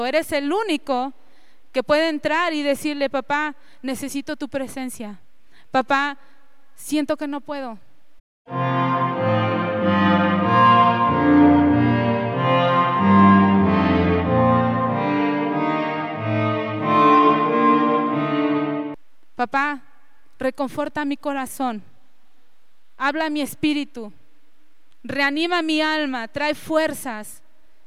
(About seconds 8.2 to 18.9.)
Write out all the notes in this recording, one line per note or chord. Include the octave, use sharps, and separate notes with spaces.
C3 F3 A#3 F4
A2 F3 C4 D#4
G2 F3 C4 D#4
A#2 F3 A#3 F4
F2 D3 F3 A#3 D4
A#2 G3 A#3
C3 F3 C4 F4
G2 D#3 G3 A#3 F4
F2 D3 A3 D#4
A#2 F3 C4
D3 G3 A#3
D#3 A#3 D#4
A2 A3 D#4
D#3 A3 D4 F4
D#3 A#3 D4 F4
D3 A3 D#4